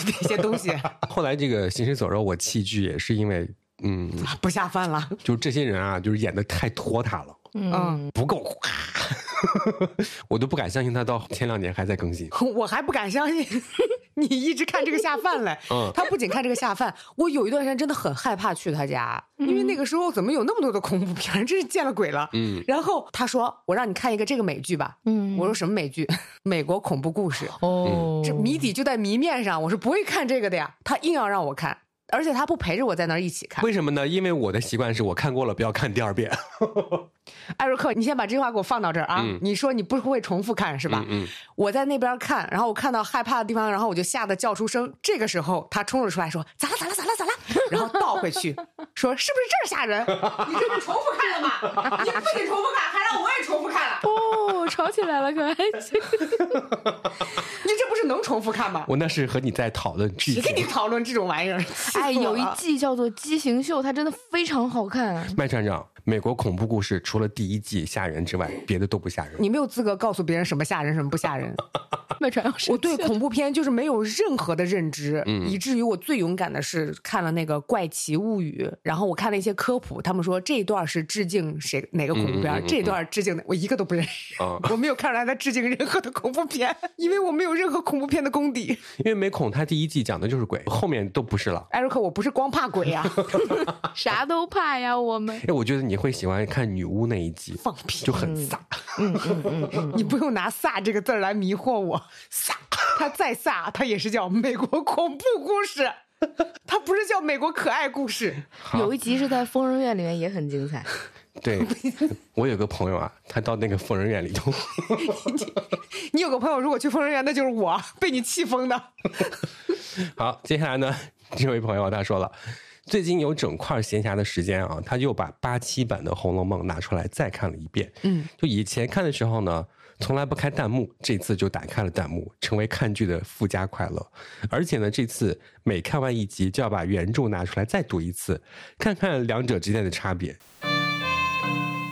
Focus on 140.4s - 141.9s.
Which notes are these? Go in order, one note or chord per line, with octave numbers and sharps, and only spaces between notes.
C3 E3 G3 D4 D5
E2 C5
C3 E3 G3 D4 C5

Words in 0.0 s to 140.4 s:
那些东西。后来这个行尸走肉我弃剧也是因为，嗯，不下饭了，就这些人啊，就是演的太拖沓了，嗯，不够。我都不敢相信他到前两年还在更新， 我还不敢相信你一直看这个下饭嘞。嗯，他不仅看这个下饭，我有一段时间真的很害怕去他家，因为那个时候怎么有那么多的恐怖片，真是见了鬼了。嗯，然后他说我让你看一个这个美剧吧。嗯，我说什么美剧？美国恐怖故事。哦，这谜底就在谜面上，我是不会看这个的呀。他硬要让我看。而且他不陪着我在那儿一起看，为什么呢？因为我的习惯是我看过了，不要看第二遍。艾瑞克，你先把这句话给我放到这儿啊！你说你不会重复看是吧？嗯。我在那边看，然后我看到害怕的地方，然后我就吓得叫出声。这个时候他冲了出来，说：“咋了？咋了？咋了？咋了？”然后倒回去，说：“是不是这儿吓人？你这不重复看了吗？你不仅重复看，还让我也重复看了。”哦，吵起来了，可还行？你这不是能重复看吗？我那是和你在讨论剧情，跟你讨论这种玩意儿。哎，有一季叫做《畸形秀》，它真的非常好看。麦船长，美国恐怖故事除了第一季吓人之外，别的都不吓人。你没有资格告诉别人什么吓人，什么不吓人。麦船长，我对恐怖片就是没有任何的认知，以至于我最勇敢的是看了那个《怪奇物语》，然后我看了一些科普，他们说这一段是致敬谁哪个恐怖片，这一段致敬的我一个都不认识。我没有看出来他致敬任何的恐怖片，因为我没有任何恐怖片的功底。因为美恐他第一季讲的就是鬼，后面都不是了。艾瑞克，我不是光怕鬼呀，啥都怕呀，我们。哎，我觉得你会喜欢看女巫那一集，放屁，就很飒。嗯嗯嗯嗯，你不用拿“飒”这个字来迷惑我，飒，他再飒，他也是叫美国恐怖故事，他不是叫美国可爱故事。有一集是在疯人院里面，也很精彩。对，我有个朋友啊，他到那个疯人院里头。你有个朋友，如果去疯人院，那就是我被你气疯的。好，接下来呢，这位朋友他说了，最近有整块闲暇的时间啊，他又把八七版的《红楼梦》拿出来再看了一遍。嗯，就以前看的时候呢。从来不开弹幕，这次就打开了弹幕，成为看剧的附加快乐。而且呢，这次每看完一集就要把原著拿出来再读一次，看看两者之间的差别。